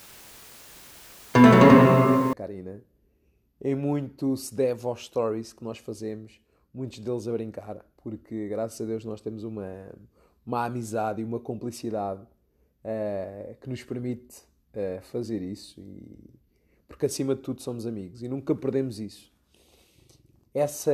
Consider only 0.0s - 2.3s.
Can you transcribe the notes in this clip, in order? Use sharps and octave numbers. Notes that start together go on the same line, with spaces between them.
B2
A3
F#3
C#3
C3